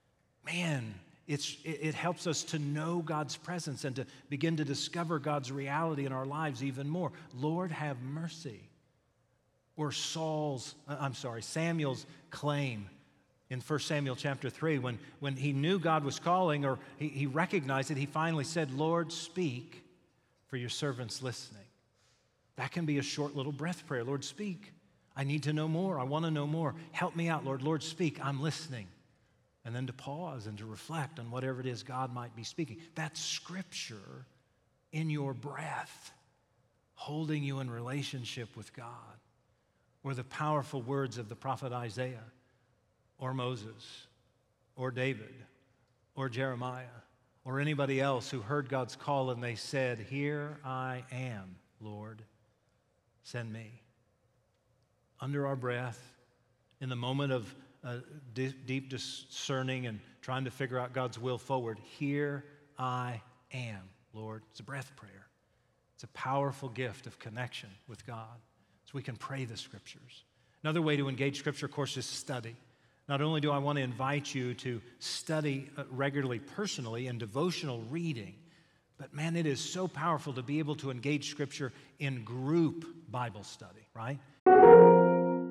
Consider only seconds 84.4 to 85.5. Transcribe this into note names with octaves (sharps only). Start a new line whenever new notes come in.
F#4
G#4
F3 C4 A#4